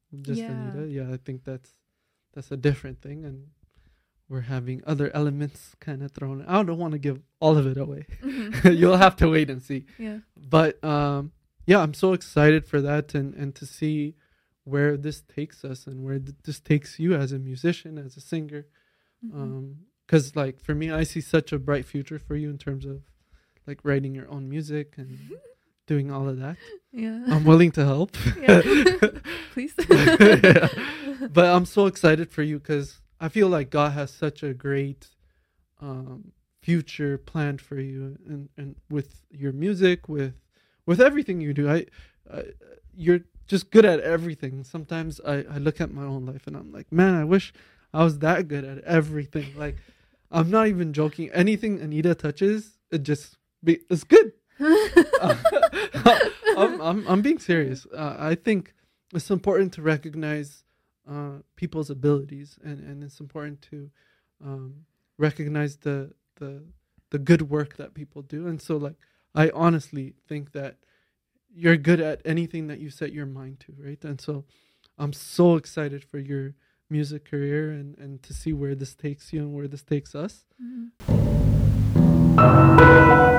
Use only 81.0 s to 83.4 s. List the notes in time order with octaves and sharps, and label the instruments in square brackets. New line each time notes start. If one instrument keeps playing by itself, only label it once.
[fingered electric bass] D1 G#1
B1 E2
[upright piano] F#1 D#5 E6 [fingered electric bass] A#2
[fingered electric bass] D#2 D4 [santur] B4
[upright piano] F#5